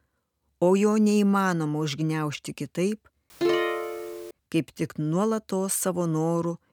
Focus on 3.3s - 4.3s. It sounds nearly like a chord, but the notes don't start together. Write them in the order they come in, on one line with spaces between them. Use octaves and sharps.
F4 A4 D#5 D5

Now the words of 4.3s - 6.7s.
kaip tik nuolatos savo norų